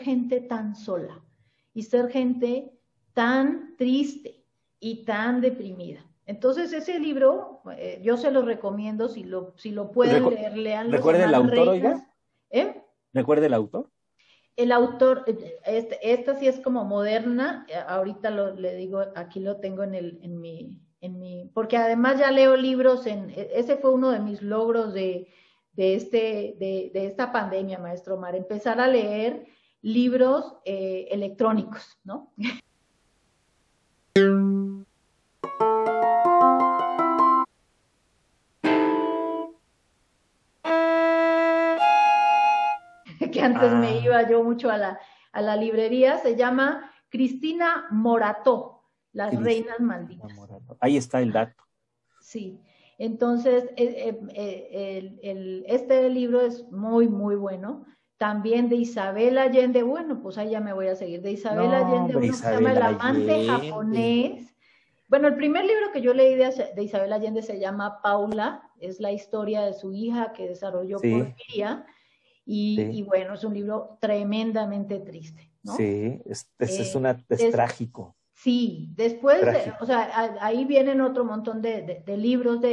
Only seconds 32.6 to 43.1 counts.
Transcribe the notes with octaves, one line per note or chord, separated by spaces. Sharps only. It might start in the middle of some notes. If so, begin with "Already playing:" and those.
G3
C#5
A3
F5
A#5
F4
C4
C6
F#5
E4
C6
D#4 E4 G4 A4 C5 E5
E4
F5 G#5